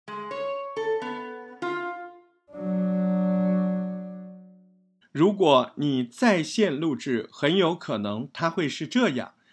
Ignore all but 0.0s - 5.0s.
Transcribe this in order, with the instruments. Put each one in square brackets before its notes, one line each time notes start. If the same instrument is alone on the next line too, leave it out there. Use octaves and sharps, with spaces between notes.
[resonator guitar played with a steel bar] G#3
C#5
A4
B3
F4
[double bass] F#3 D4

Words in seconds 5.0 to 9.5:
如果你在线录制，很有可能它会是这样：